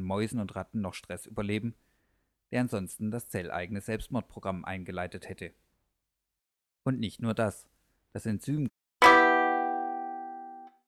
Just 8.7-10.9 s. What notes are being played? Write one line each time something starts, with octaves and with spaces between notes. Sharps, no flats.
B3 E4 G4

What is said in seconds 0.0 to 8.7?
Mäusen und Ratten noch Stress überleben, der ansonsten das zelleigene Selbstmordprogramm eingeleitet hätte. Und nicht nur das. Das Enzym